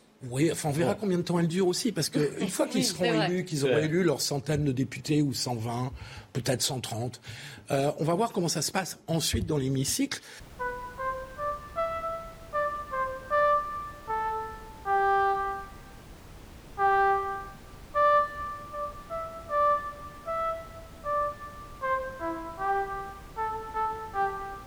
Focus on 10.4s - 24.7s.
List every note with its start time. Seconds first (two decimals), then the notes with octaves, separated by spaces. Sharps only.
10.60 B4
10.99 C5
11.38 D5
11.77 E5
12.54 D5
12.92 C5
13.31 D5
14.08 A4
14.86 G4
16.79 G4
17.95 D5
18.73 D5
19.11 E5
19.50 D5
20.27 E5
21.05 D5
21.82 C5
22.21 E4
22.59 G4
23.37 A4
23.75 A4
24.14 G4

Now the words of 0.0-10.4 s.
Oui, enfin, on verra combien de temps elle dure aussi, parce qu'une fois qu'ils seront élus, qu'ils auront élu leurs centaines de députés, ou 120, peut-être 130, euh, on va voir comment ça se passe ensuite dans l'hémicycle